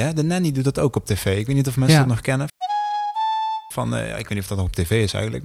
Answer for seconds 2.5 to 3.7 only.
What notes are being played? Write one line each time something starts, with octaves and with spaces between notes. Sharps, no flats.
F#5
G#5
A5